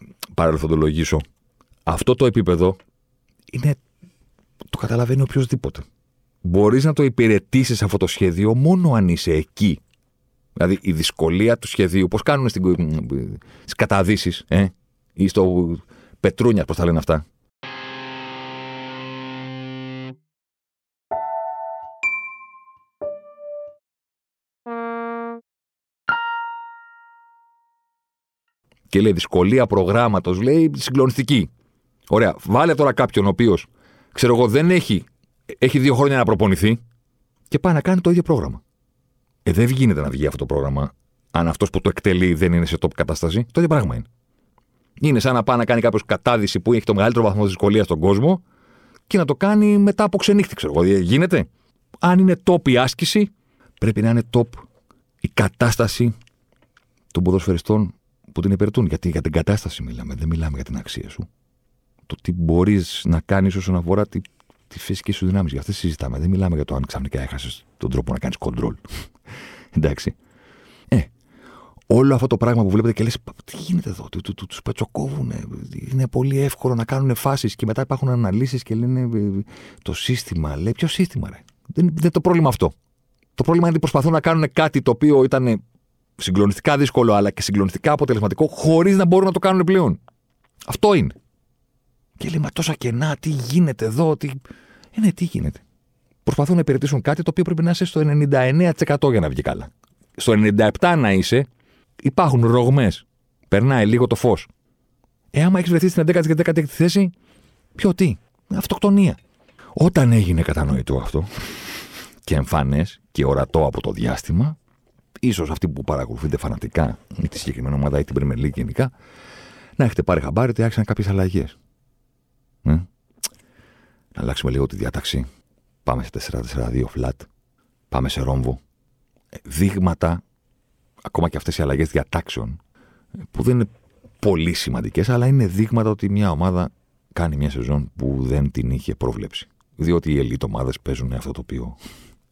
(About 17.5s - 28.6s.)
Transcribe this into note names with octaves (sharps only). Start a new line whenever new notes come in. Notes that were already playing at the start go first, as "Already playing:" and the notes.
C3 G#4
E5 F#5 A5
C6 D7
D5
A#3
A#5 F6